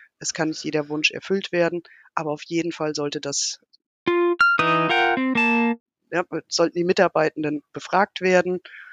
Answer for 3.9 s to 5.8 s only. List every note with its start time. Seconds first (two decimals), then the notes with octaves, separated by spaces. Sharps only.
4.08 F4
4.41 F6
4.59 E3 D#4 B4 D#6
4.89 F4 A#4 F#5 G5
5.17 C4
5.35 A#3 A5